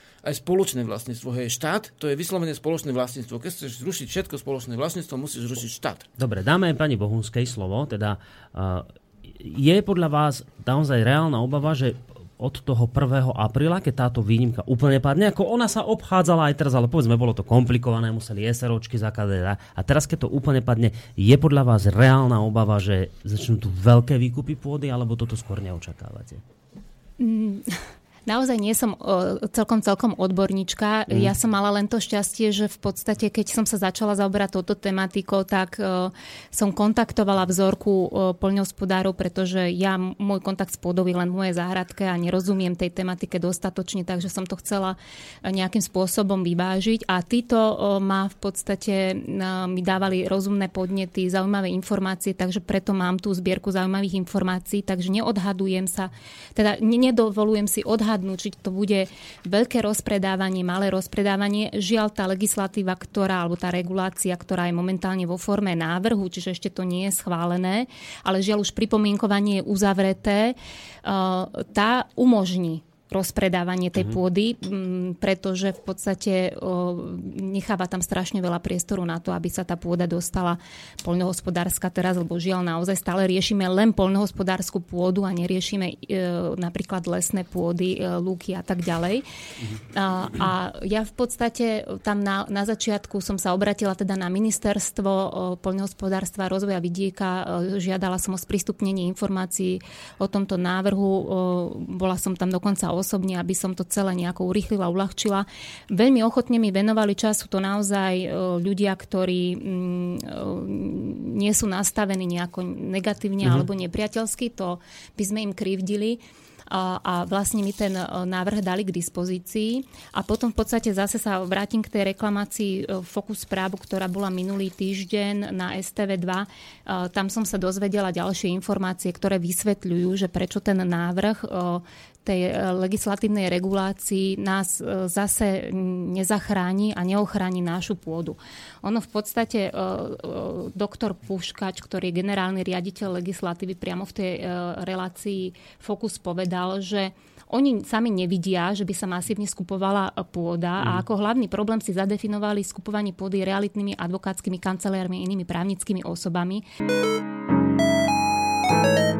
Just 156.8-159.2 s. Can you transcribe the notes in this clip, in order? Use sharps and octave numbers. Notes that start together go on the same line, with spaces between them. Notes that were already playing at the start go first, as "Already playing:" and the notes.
Already playing: C#3 G#3 D#4
B4
A4
F#2 C#3 G#3 D#4
E5
G#5
F#5
G#2 E3 A3 G#5
C#5
D#5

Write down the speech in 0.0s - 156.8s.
aj spoločné vlastníctvo. Hej, štát, to je vyslovene spoločné vlastníctvo. Keď chceš zrušiť všetko spoločné vlastníctvo, musíš zrušiť štát. Dobre, dáme pani Bohunskej slovo. Teda uh, je podľa vás naozaj reálna obava, že od toho 1. apríla, keď táto výnimka úplne padne, ako ona sa obchádzala aj teraz, ale povedzme, bolo to komplikované, museli SROčky zakladať a teraz, keď to úplne padne, je podľa vás reálna obava, že začnú tu veľké výkupy pôdy, alebo toto skôr neočakávate? Mm naozaj nie som celkom celkom odborníčka. Mm. Ja som mala len to šťastie, že v podstate, keď som sa začala zaoberať touto tematikou, tak som kontaktovala vzorku poľnohospodárov, pretože ja, môj kontakt s pôdou len v mojej záhradke a nerozumiem tej tematike dostatočne, takže som to chcela nejakým spôsobom vyvážiť a títo ma v podstate mi dávali rozumné podnety, zaujímavé informácie, takže preto mám tú zbierku zaujímavých informácií, takže neodhadujem sa, teda nedovolujem si odhadnúť odhadnúť, či to bude veľké rozpredávanie, malé rozpredávanie. Žiaľ, tá legislatíva, ktorá, alebo tá regulácia, ktorá je momentálne vo forme návrhu, čiže ešte to nie je schválené, ale žiaľ už pripomienkovanie je uzavreté, eh, tá umožní rozpredávanie tej mm-hmm. pôdy, pretože v podstate o, necháva tam strašne veľa priestoru na to, aby sa tá pôda dostala poľnohospodárska teraz, lebo žiaľ naozaj stále riešime len poľnohospodárskú pôdu a neriešime e, napríklad lesné pôdy, e, lúky a tak ďalej. Mm-hmm. A, a ja v podstate tam na, na začiatku som sa obratila teda na ministerstvo poľnohospodárstva a rozvoja vidieka, e, žiadala som o sprístupnenie informácií o tomto návrhu, o, bola som tam dokonca osobne, aby som to celé nejako urychlila, uľahčila. Veľmi ochotne mi venovali čas, sú to naozaj e, ľudia, ktorí mm, e, nie sú nastavení nejako negatívne mm-hmm. alebo nepriateľsky, to by sme im krivdili a, a vlastne mi ten e, návrh dali k dispozícii a potom v podstate zase sa vrátim k tej reklamácii Focus správu, ktorá bola minulý týždeň na STV2. Tam som sa dozvedela ďalšie informácie, ktoré vysvetľujú, že prečo ten návrh tej e, legislatívnej regulácii nás e, zase nezachráni a neochráni našu pôdu. Ono v podstate e, doktor Puškač, ktorý je generálny riaditeľ legislatívy, priamo v tej relácii Fokus povedal, že oni sami nevidia, že by sa masívne skupovala pôda mm. a ako hlavný problém si zadefinovali skupovanie pôdy realitnými advokátskymi kancelármi a inými právnickými osobami,